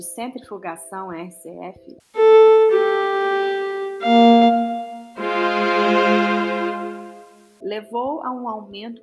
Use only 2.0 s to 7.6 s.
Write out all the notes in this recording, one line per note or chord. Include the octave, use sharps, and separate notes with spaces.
A4
G4
A#3 F5
G#3 F4 C5